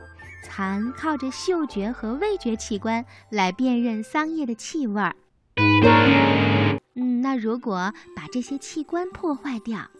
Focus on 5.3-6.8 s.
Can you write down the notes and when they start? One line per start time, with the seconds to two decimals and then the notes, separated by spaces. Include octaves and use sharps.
5.58 G#2 B4
5.82 A#3 D4 A#4 C5 C#5
6.06 D3 G#3 C#4